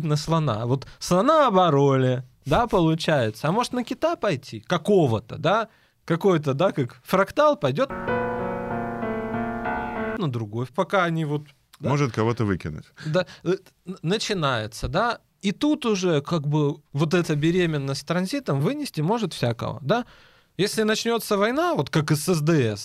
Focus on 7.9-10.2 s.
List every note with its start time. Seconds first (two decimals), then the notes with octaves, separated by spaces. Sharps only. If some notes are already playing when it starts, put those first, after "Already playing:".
Already playing: C2 A#2 F#3
8.07 A#2 B4
8.39 F#3
8.70 A#2
9.02 A3
9.34 A#2
9.65 C2
9.96 A3